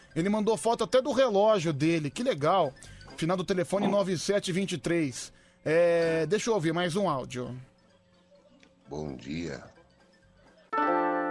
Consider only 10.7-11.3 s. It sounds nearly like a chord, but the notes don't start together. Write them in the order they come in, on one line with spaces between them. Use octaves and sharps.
A4 D4 G4 F3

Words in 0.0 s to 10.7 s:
Ele mandou foto até do relógio dele, que legal. Final do telefone 9723. É, deixa eu ouvir mais um áudio. Bom dia.